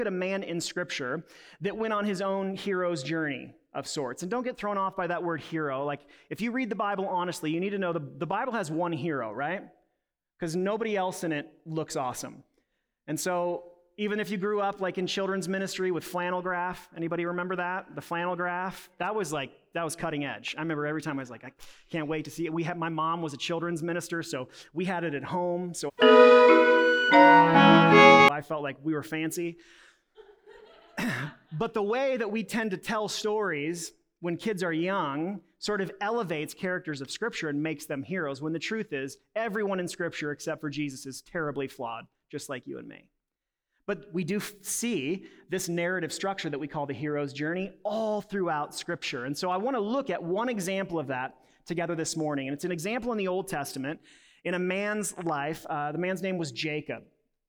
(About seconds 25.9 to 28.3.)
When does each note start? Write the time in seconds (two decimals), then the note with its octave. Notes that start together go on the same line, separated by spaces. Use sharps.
26.02 B3 C4 A4 B4 D#5
26.49 E4 G4 F#6
27.12 E3 D4 C#5 F5 A#5
27.55 G#3 C#4 G#5
27.91 B3 G#4 C#5